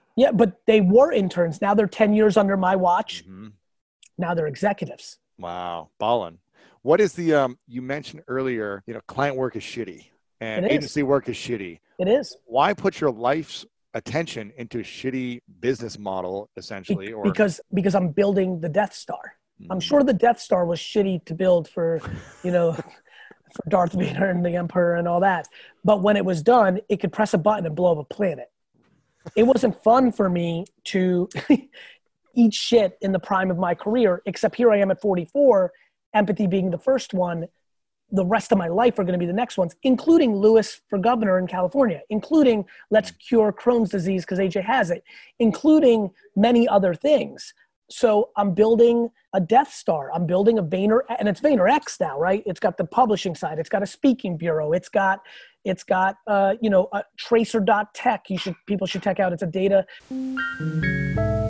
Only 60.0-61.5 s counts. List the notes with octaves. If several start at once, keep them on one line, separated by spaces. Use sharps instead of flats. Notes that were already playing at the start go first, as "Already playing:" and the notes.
C4
F6 G6 A#6
D#3 E3
C2 C#3 F#3 G#6 A#6 C#7
B1 G#2 B2 A4 E5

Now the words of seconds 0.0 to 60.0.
Yeah, but they were interns. Now they're 10 years under my watch. Mm-hmm. Now they're executives. Wow. Ballin. What is the um you mentioned earlier, you know, client work is shitty and agency work is shitty. It is. Why put your life's attention into a shitty business model essentially Be- or because because I'm building the Death Star. I'm mm. sure the Death Star was shitty to build for, you know, for Darth Vader and the Emperor and all that. But when it was done, it could press a button and blow up a planet. It wasn't fun for me to eat shit in the prime of my career, except here I am at 44, empathy being the first one the rest of my life are going to be the next ones, including Lewis for governor in California, including let's cure Crohn's disease because AJ has it, including many other things. So I'm building a Death Star. I'm building a Vayner, and it's VaynerX now, right? It's got the publishing side. It's got a speaking bureau. It's got, it's got, uh, you know, a Tracer.tech. You should people should check out. It's a data